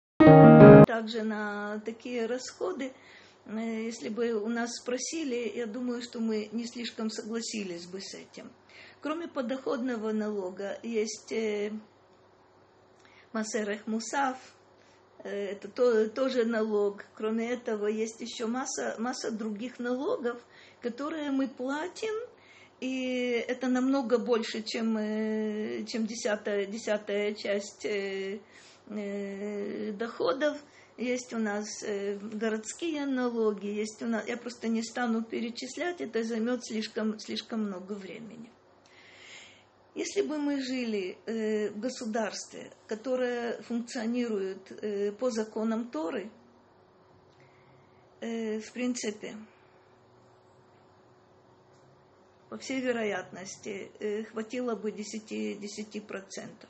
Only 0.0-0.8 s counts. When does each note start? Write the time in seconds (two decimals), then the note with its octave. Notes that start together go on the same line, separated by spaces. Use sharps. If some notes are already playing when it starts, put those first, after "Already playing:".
0.20 D#4
0.26 D#3 C#4
0.44 A#3
0.60 C#3 G#3